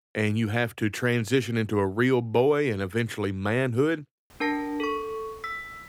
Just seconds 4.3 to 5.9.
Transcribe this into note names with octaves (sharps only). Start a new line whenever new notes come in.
D4 A#4 A5 A#6
A4 C#6
E6 B6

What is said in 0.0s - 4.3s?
and you have to transition into a real boy and eventually manhood.